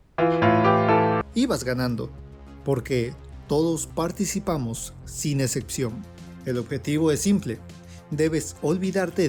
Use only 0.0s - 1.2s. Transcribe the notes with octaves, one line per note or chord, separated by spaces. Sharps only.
E3 F4
A2 F4
E3 G4
E3 A4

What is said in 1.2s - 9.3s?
ibas ganando. Porque todos participamos sin excepción. El objetivo es simple. Debes olvidarte